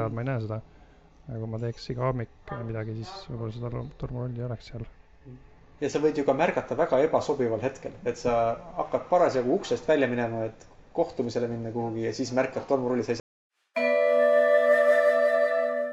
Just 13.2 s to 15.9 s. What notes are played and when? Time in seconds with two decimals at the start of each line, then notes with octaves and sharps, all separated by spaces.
13.76 B3 B4 D5 E5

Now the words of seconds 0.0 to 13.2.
päevad ma ei näe seda. aga kui ma teeks iga hommik midagi, siis võib-olla seda tol- tolmurulli ei oleks seal. Ja sa võid ju ka märgata väga ebasobival hetkel, et sa hakkad parasjagu uksest välja minema, et kohtumisele minna kuhugi ja siis märkad tolmurulli, sa ei